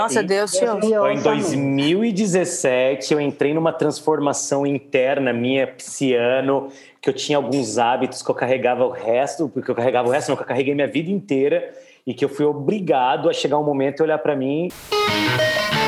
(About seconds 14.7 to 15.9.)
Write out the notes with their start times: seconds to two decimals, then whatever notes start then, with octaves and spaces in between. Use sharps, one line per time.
14.92 G#4
15.07 G#2 D#4
15.26 B2
15.39 C2 D#5
15.56 D#5 C6
15.72 D2 A4